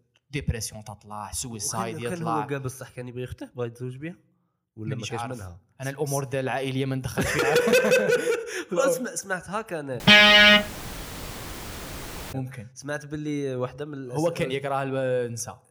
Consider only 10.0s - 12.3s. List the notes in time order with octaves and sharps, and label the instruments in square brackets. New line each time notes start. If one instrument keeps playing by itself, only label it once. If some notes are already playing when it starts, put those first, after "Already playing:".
[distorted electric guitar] G#3